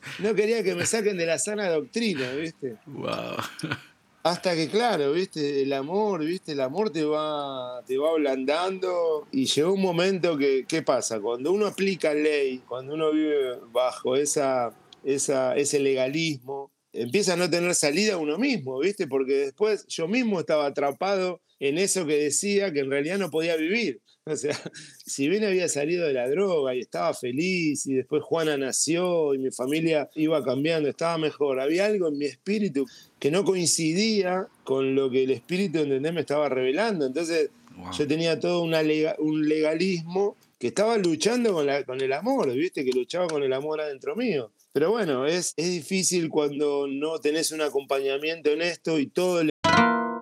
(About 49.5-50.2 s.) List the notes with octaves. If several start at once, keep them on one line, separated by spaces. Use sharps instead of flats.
A#3 E4 F4 B4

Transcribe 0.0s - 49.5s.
no quería que me saquen de la sana doctrina ¿viste? Hasta que, claro, ¿viste? El amor, ¿viste? El amor te va, te va ablandando y llegó un momento que, ¿qué pasa? Cuando uno aplica ley, cuando uno vive bajo esa, esa, ese legalismo, empieza a no tener salida uno mismo, ¿viste? Porque después yo mismo estaba atrapado en eso que decía que en realidad no podía vivir. O sea, si bien había salido de la droga y estaba feliz y después Juana nació y mi familia iba cambiando, estaba mejor, había algo en mi espíritu que no coincidía con lo que el espíritu ¿entendés? me estaba revelando. Entonces yo tenía todo una un legalismo que estaba luchando con, la, con el amor, ¿viste? Que luchaba con el amor adentro mío. Pero bueno, es, es difícil cuando no tenés un acompañamiento en esto y todo el